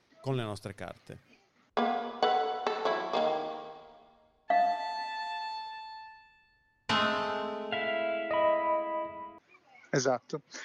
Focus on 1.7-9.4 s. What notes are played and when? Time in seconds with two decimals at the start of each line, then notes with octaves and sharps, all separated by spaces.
1.77 A#3 B3
2.22 A4 B4 F#5
2.67 A4
2.85 E3 F#3 E4
3.13 D#3 F#3 A#3
4.50 F5 A5
6.89 G#3 A3 C4
7.72 E4 E5 F5
8.31 D#5 B5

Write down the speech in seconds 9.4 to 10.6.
Esatto.